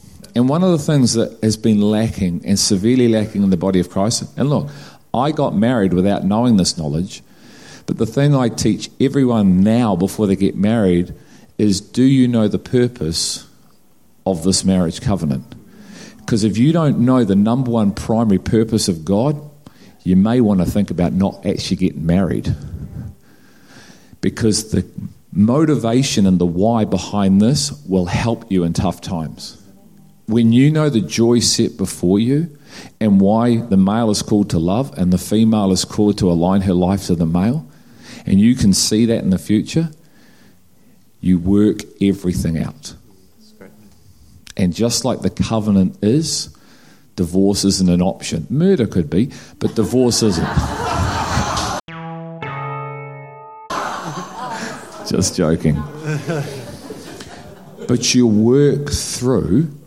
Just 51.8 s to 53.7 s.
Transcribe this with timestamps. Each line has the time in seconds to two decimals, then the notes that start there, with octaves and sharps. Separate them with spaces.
51.88 E3
52.42 C#3 A4 D#5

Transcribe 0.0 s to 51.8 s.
And one of the things that has been lacking and severely lacking in the body of Christ, and look, I got married without knowing this knowledge, but the thing I teach everyone now before they get married is do you know the purpose of this marriage covenant? Because if you don't know the number one primary purpose of God, you may want to think about not actually getting married. Because the motivation and the why behind this will help you in tough times. When you know the joy set before you and why the male is called to love and the female is called to align her life to the male, and you can see that in the future, you work everything out. And just like the covenant is, divorce isn't an option. Murder could be, but divorce isn't.